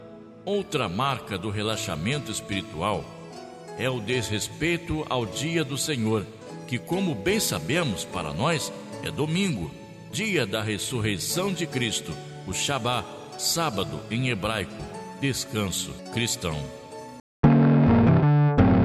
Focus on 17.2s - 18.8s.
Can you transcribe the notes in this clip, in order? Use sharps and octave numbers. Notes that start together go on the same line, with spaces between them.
D3 A#3 C#4
E1 G#2 A#3
G2 C3 E3
D3
E1 F#2 A2 C4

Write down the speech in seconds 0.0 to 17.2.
Outra marca do relaxamento espiritual é o desrespeito ao dia do Senhor, que, como bem sabemos, para nós é domingo, dia da ressurreição de Cristo, o Shabá, sábado em hebraico, descanso cristão.